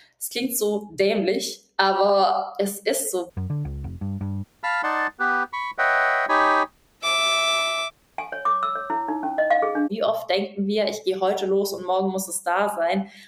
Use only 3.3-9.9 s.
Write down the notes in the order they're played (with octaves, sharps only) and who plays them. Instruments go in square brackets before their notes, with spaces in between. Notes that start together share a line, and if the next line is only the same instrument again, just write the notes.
[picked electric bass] F#2
D3
C#2
F1
G2
G2
[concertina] F5 A5 B5 F6
D#4 D5 F#5 A5 C6
B3 G4 B4
B5 C#6
B4 C#5 D#5 E5 F#5 G5
D#4 G4 C#5 G#5 B5
[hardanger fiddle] E5 D6
[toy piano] G#5
C#5
D6
E6
C#5
E4
D#4
C#4
D#5
F5
G#4
D4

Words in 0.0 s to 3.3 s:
Es klingt so dämlich, Aber es ist so.